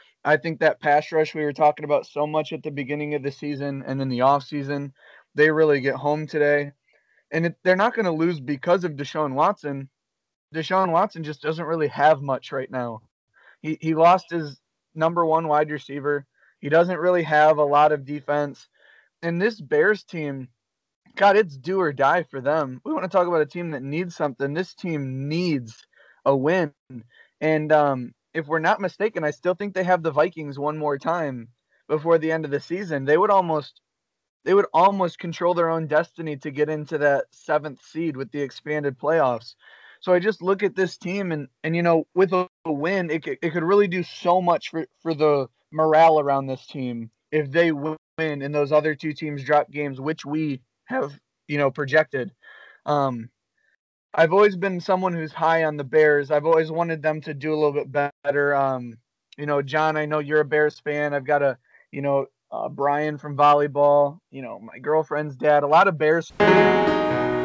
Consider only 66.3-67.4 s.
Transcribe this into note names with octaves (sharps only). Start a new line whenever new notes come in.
E2 G#3
F#3
G#3
E2
D#4
B2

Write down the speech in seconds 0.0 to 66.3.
I think that pass rush we were talking about so much at the beginning of the season and in the offseason, they really get home today and it, they're not going to lose because of Deshaun Watson. Deshaun Watson just doesn't really have much right now. He he lost his number one wide receiver. He doesn't really have a lot of defense. And this Bears team, God, it's do or die for them. We want to talk about a team that needs something. This team needs a win. And um, if we're not mistaken, I still think they have the Vikings one more time before the end of the season. They would almost they would almost control their own destiny to get into that seventh seed with the expanded playoffs. So I just look at this team and and you know with a, win it it could really do so much for for the morale around this team if they win and those other two teams drop games which we have you know projected. Um, I've always been someone who's high on the Bears. I've always wanted them to do a little bit better. Um, you know, John, I know you're a Bears fan. I've got a you know uh, Brian from volleyball, you know, my girlfriend's dad, a lot of Bears